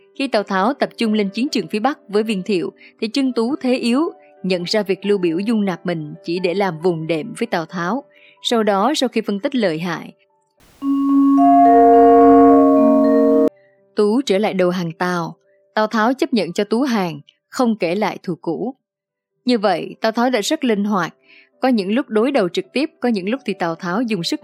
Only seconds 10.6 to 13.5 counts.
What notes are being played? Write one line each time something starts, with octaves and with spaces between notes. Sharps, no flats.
C#4
C#4
F5
A#4
C#4
C#4
D#5
A#3
A#4
D#4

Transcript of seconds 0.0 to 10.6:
khi Tào Tháo tập trung lên chiến trường phía Bắc với Viên Thiệu, thì Trương Tú thế yếu, nhận ra việc Lưu Biểu dung nạp mình chỉ để làm vùng đệm với Tào Tháo. Sau đó, sau khi phân tích lợi hại,